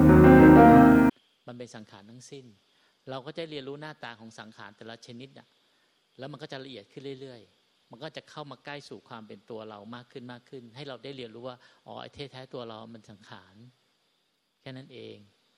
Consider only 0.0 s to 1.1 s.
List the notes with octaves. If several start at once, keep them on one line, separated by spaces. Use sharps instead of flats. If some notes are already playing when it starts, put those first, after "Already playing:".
Already playing: D#2 D#3 C4
F#3
C4
D#3
A#3
C3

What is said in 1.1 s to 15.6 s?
มันเป็นสังขารทั้งสิ้นเราก็จะเรียนรู้หน้าตาของสังขารแต่ละชนิดอะแล้วมันก็จะละเอียดขึ้นเรื่อย ๆ มันก็จะเข้ามาใกล้สู่ความเป็นตัวเรามากขึ้นมากขึ้น ให้เราได้เรียนรู้ว่าอ๋อไอ้เทแท้ตัวเรา มันสังขารแค่นั้นเอง